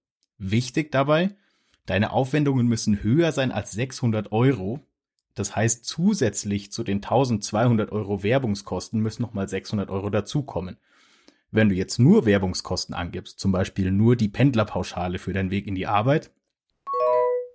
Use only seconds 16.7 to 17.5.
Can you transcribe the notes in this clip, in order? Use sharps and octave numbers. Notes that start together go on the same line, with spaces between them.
C#6
B4
D#5
B5
B4